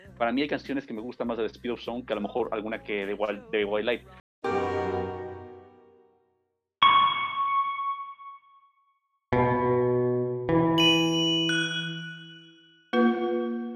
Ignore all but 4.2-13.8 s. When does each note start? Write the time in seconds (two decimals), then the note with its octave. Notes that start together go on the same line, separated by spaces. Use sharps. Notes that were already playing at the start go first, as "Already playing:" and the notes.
4.44 F#2 B2 B3 D#4 F#4 G4 A#4
6.83 C#6
9.33 B2
10.49 E3
10.78 D#7 F#7
11.49 F#6
12.93 A#3 F4 B4